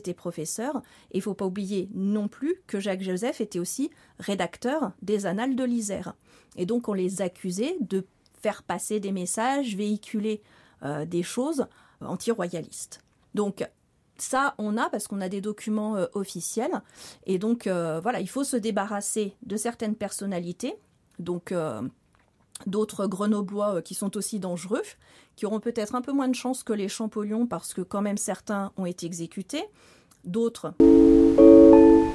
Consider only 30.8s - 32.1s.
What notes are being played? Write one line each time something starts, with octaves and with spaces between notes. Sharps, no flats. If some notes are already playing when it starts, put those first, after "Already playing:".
Already playing: C#4 E4 A4
C#4 E4 A4 C#5
A5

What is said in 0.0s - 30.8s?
étaient professeurs, et il faut pas oublier non plus que Jacques Joseph était aussi rédacteur des Annales de l'Isère. Et donc on les accusait de faire passer des messages, véhiculer des choses anti-royalistes. Donc ça, on a parce qu'on a des documents euh, officiels. Et donc, euh, voilà, il faut se débarrasser de certaines personnalités. Donc, euh, d'autres grenoblois qui sont aussi dangereux, qui auront peut-être un peu moins de chance que les Champollions parce que quand même certains ont été exécutés. D'autres,